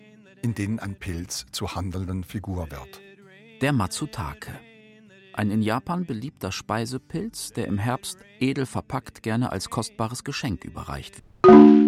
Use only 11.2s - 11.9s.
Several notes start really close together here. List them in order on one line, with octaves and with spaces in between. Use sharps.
F#4 A3 D4